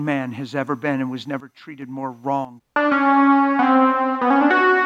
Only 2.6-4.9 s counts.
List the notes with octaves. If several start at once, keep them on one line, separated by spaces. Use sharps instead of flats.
D4
C#4
B3
C4
B3
C#4
D4
F#4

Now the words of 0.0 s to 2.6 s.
man has ever been and was never treated more wrong